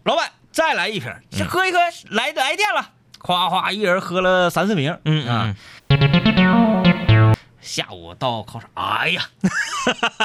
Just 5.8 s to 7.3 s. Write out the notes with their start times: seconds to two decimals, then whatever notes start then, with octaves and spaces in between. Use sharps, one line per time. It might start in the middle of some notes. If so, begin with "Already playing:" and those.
5.90 C#3
6.01 C#3
6.13 F3
6.26 A3
6.37 F#3
6.53 A#3
6.64 A3
6.74 F#3
6.85 F3
7.09 A2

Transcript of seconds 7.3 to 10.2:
下午到考场，哎呀，